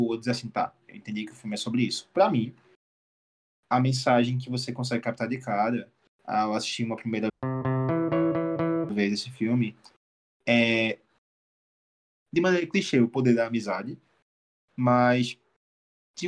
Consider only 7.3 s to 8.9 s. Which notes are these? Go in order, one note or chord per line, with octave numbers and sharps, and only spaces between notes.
C3
C3
E3
E3 C#5
E3
E3